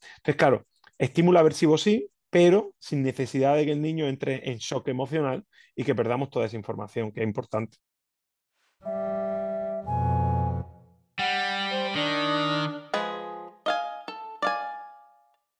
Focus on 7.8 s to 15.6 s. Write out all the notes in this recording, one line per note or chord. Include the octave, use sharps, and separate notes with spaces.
G3 E5
F2 B2 G#5
G3 F#5
C5
D#3 D4
F3 G#3 G#4 B4
D#5 F5 G#5
A4
D5 F5 G#5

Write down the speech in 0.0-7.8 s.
Entonces, claro, estímulo aversivo sí, pero sin necesidad de que el niño entre en shock emocional y que perdamos toda esa información, que es importante.